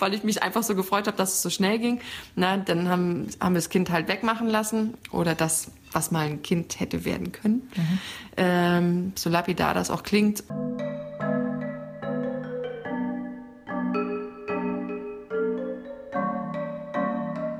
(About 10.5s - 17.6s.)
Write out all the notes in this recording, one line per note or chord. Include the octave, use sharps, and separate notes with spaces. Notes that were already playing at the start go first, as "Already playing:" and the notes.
Already playing: D#3 G#3 B3
D5
D#3 G#3 B3 D#5
D5
D#3 G#3 B3 C#5
C5
B4
A#4
F#3 B3 D4
F#3 B3 D4
G#4
F#3 B3 D4 G#4
G#4
F#3 B3 D4 A4
C5
C#5
E3 G3 A#3 C#4 C#5
D5
E3 G3 A#3 C#4 D5
D#5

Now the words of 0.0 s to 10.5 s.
weil ich mich einfach so gefreut habe, dass es so schnell ging. Na, dann haben, haben wir das Kind halt wegmachen lassen. Oder das, was mal ein Kind hätte werden können. Mhm. Ähm, so lapidar das auch klingt.